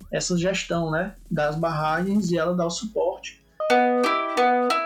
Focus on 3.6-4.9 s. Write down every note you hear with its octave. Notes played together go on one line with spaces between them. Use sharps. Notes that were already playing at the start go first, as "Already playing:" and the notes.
Already playing: D#5
B3
E4 G4
B3
E4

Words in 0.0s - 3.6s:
essa gestão né, das barragens e ela dá o suporte